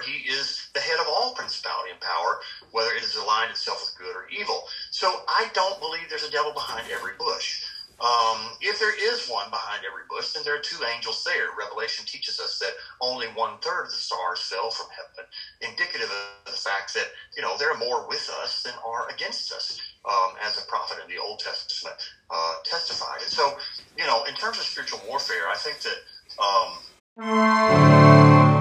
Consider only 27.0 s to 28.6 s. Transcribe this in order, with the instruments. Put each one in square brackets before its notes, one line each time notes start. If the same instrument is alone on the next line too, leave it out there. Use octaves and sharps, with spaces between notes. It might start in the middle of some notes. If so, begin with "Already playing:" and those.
[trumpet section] A3 [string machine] C6
[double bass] A2 D3 [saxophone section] F#3 C4 D4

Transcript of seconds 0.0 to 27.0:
He is the head of all principality and power, whether it is aligned itself with good or evil. So I don't believe there's a devil behind every bush. Um, if there is one behind every bush, then there are two angels there. Revelation teaches us that only one third of the stars fell from heaven, indicative of the fact that you know there are more with us than are against us, um, as a prophet in the Old Testament uh, testified. And so, you know, in terms of spiritual warfare, I think that um,